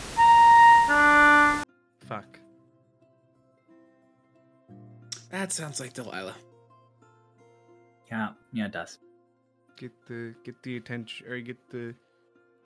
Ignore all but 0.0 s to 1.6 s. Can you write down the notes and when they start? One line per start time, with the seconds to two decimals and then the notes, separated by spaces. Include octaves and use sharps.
0.18 A#5
0.90 D4